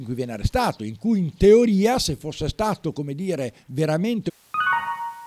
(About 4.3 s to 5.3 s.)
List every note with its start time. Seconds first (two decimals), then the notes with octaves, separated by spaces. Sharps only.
4.54 D#6
4.60 F#6
4.67 C#6
4.73 A#5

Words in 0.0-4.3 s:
cui viene arrestato, in cui in teoria se fosse stato, come dire, veramente